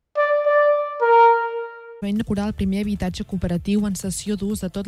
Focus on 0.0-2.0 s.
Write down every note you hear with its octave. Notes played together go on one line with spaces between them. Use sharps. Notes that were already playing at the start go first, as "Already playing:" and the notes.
D5
D5
A#4